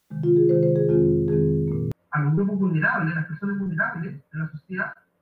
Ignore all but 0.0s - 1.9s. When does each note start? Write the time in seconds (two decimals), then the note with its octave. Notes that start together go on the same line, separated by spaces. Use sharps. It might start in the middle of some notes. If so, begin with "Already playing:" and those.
0.10 C3 D#3 G#3
0.23 F4
0.36 G#4
0.49 C3 D#3 G#3 C5
0.63 C5
0.76 G#4
0.89 F2 D#3 G#3 C4 F4
1.28 F2 D#3 G#3 C4 G#4
1.68 A#2 A#3